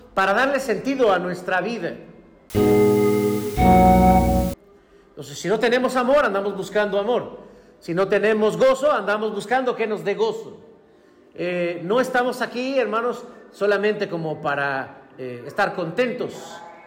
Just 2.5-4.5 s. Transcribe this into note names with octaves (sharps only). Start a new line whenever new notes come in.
G#2 B2 G#4
B1 F2 F#3 A#3 F#5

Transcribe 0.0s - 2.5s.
para darle sentido a nuestra vida.